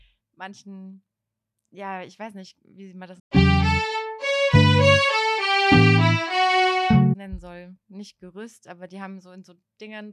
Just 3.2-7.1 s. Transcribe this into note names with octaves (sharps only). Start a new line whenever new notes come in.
E2 C#3 F#3 C#4 G4
A4
C#5
G2 D3 A3 D4 B4
C#5
A4
G4
A2 E3 B3 D4
E4
F#4
C#3 F#3 A3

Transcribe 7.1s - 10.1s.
nennen soll, nicht Gerüst, aber die haben so in so Dingern